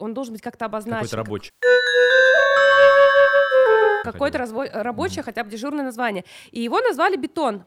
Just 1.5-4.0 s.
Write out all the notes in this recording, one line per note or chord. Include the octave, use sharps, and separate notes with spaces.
B4 A6
G#6
B4
C5 G6
G6
E5
C#5
E6
C5
A4
G#4